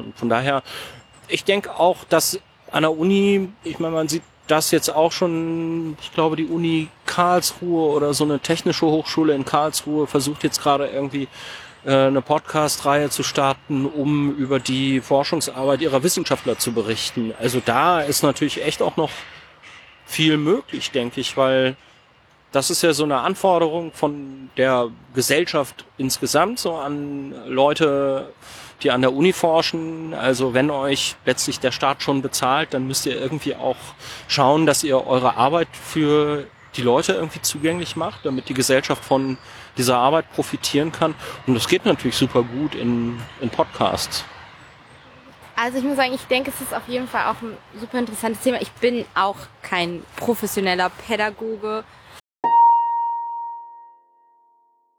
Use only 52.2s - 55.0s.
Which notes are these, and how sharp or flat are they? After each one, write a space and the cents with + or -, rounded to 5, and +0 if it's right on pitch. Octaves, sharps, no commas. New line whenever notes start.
A#5 +5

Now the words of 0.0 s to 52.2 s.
Und von daher, ich denke auch, dass an der Uni, ich meine, man sieht das jetzt auch schon, ich glaube, die Uni Karlsruhe oder so eine technische Hochschule in Karlsruhe versucht jetzt gerade irgendwie eine Podcast-Reihe zu starten, um über die Forschungsarbeit ihrer Wissenschaftler zu berichten. Also da ist natürlich echt auch noch viel möglich, denke ich, weil das ist ja so eine Anforderung von der Gesellschaft insgesamt, so an Leute, die an der Uni forschen. Also wenn euch letztlich der Staat schon bezahlt, dann müsst ihr irgendwie auch schauen, dass ihr eure Arbeit für die Leute irgendwie zugänglich macht, damit die Gesellschaft von dieser Arbeit profitieren kann. Und das geht natürlich super gut in, in Podcasts. Also ich muss sagen, ich denke, es ist auf jeden Fall auch ein super interessantes Thema. Ich bin auch kein professioneller Pädagoge,